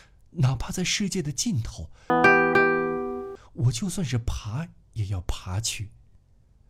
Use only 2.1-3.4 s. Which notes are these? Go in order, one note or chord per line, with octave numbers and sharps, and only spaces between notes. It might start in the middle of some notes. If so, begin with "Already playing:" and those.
Already playing: E3 B3
G4
G4